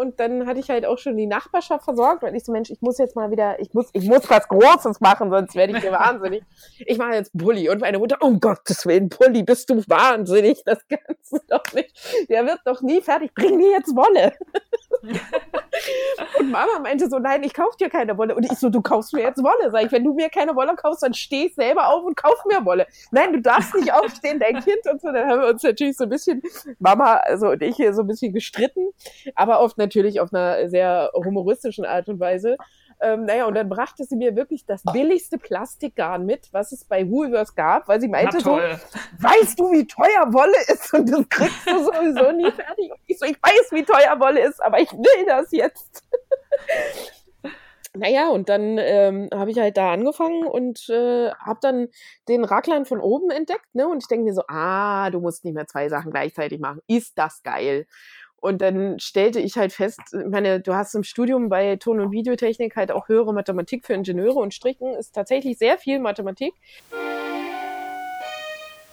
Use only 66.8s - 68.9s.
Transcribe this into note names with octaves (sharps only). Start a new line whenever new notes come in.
D4 F4 G4 A#4
F#5
D#5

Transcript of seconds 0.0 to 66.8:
Und dann hatte ich halt auch schon die Nachbarschaft versorgt, weil ich so, Mensch, ich muss jetzt mal wieder, ich muss, ich muss was Großes machen, sonst werde ich hier wahnsinnig. Ich mache jetzt Pulli. Und meine Mutter, um Gottes Willen, Pulli, bist du wahnsinnig, das kannst du doch nicht. Der wird doch nie fertig. Bring mir jetzt Wolle. und Mama meinte so, nein, ich kauf dir keine Wolle. Und ich so, du kaufst mir jetzt Wolle. Sag ich, wenn du mir keine Wolle kaufst, dann steh ich selber auf und kauf mir Wolle. Nein, du darfst nicht aufstehen, dein Kind und so. Dann haben wir uns natürlich so ein bisschen, Mama also und ich hier so ein bisschen gestritten, aber oft natürlich auf einer sehr humoristischen Art und Weise. Ähm, naja, und dann brachte sie mir wirklich das billigste Plastikgarn mit, was es bei Woolworths gab, weil sie meinte so, weißt du, wie teuer Wolle ist? Und das kriegst du sowieso nie fertig. Und ich so, ich weiß, wie teuer Wolle ist, aber ich will das jetzt. Naja, und dann ähm, habe ich halt da angefangen und äh, habe dann den Racklern von oben entdeckt, ne? Und ich denke mir so, ah, du musst nicht mehr zwei Sachen gleichzeitig machen. Ist das geil? Und dann stellte ich halt fest, ich meine, du hast im Studium bei Ton- und Videotechnik halt auch höhere Mathematik für Ingenieure und Stricken ist tatsächlich sehr viel Mathematik.